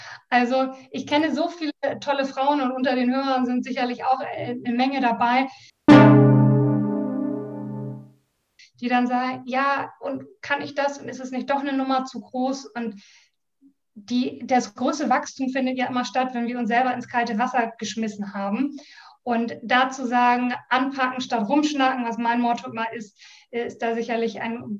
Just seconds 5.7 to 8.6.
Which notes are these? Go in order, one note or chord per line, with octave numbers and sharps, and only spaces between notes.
C3 G#3 D4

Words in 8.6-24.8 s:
die dann sagen, ja, und kann ich das und ist es nicht doch eine Nummer zu groß? Und die, das große Wachstum findet ja immer statt, wenn wir uns selber ins kalte Wasser geschmissen haben. Und dazu sagen, anpacken statt rumschnacken, was mein Motto immer ist, ist da sicherlich ein